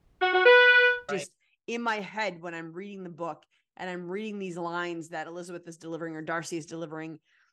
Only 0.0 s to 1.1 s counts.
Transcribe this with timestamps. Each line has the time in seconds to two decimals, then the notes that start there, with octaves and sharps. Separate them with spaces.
0.22 F#4
0.33 F#4
0.45 B4